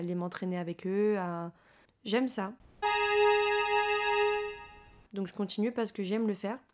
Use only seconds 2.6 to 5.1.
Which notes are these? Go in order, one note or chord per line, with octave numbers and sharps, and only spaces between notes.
G#4 A#5 E7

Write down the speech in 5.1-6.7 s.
donc je continue parce que j'aime le faire.